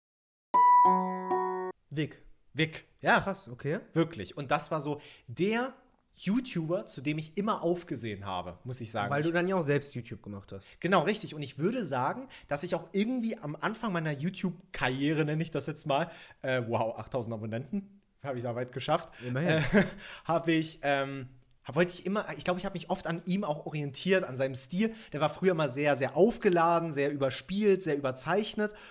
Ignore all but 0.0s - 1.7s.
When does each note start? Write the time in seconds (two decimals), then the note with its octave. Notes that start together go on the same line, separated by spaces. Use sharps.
0.54 B5
0.85 F#3
1.31 F#4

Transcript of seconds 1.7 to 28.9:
Vic. Vic, ja. Krass, okay. Wirklich. Und das war so der YouTuber, zu dem ich immer aufgesehen habe, muss ich sagen. Weil du dann ja auch selbst YouTube gemacht hast. genau, richtig. Und ich würde sagen, dass ich auch irgendwie am Anfang meiner YouTube-Karriere, nenne ich das jetzt mal, äh, wow, 8000 Abonnenten, habe ich da weit geschafft. Immerhin. Äh, habe ich, ähm, wollte ich immer, ich glaube, ich habe mich oft an ihm auch orientiert, an seinem Stil. Der war früher mal sehr, sehr aufgeladen, sehr überspielt, sehr überzeichnet